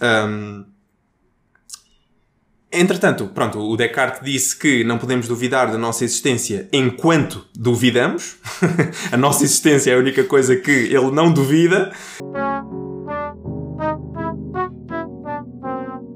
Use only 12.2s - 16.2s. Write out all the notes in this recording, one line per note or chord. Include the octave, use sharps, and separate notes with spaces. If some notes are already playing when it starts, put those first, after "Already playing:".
Already playing: C#3 F#3
D2 C#4
C#3 F#3
E1 D4
E2 C3 D#3 G#3
E1 D#4
E2 C3 D#3 G#3 E4
B2 F#4
F#3 A#3 C#4 E4 F#4
B2 D4
F#3 A#3 C4 C#4 F#4